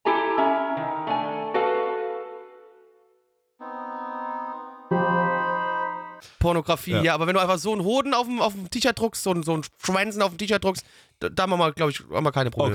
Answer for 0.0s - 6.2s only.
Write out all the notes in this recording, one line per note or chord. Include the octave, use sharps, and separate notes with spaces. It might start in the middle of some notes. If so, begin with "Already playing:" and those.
E4 G4 A4 G#5 A#5
C#4 E5 A#5
D#3
A3 D4 G#5
F#4 A4 B4 F5
B3 C4 D#4
F3 D#4 G4 C5 B5